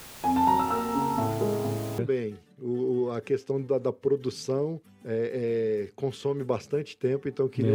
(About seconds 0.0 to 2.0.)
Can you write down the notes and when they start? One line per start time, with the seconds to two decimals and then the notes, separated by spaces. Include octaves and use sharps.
0.24 F2 G#5
0.36 A5
0.47 F#3 A#5
0.59 E6
0.71 A#3 E6
0.94 C#3
1.18 A2
1.41 G#3
1.64 A2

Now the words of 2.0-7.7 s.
também. O, a questão da, da produção é, é, consome bastante tempo, então eu queria É.